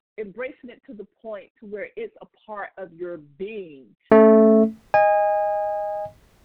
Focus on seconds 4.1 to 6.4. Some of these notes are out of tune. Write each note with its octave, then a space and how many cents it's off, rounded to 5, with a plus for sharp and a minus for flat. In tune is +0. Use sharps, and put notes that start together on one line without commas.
A3 +0 C#4 +0
D#5 +0 G#5 -25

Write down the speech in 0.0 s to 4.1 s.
embracing it to the point to where it's a part of your being